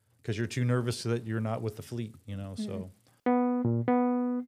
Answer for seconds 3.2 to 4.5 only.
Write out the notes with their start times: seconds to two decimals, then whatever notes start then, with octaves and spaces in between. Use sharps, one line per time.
3.26 B3
3.65 A#2
3.88 B3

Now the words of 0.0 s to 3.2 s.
because you're too nervous that you're not with the fleet. You know, so mm-hmm.